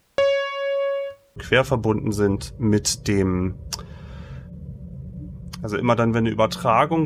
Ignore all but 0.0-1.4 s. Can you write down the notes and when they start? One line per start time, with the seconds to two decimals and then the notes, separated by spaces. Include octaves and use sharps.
0.18 C#5